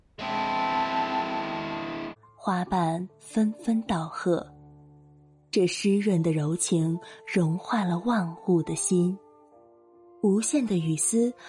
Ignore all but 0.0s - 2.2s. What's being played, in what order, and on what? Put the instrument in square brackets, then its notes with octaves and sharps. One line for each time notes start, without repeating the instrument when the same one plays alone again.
[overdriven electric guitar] G#3 E4 [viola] C4 A5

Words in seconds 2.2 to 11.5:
花瓣纷纷道贺。这湿润的柔情，融化了万物的心。无限的雨丝，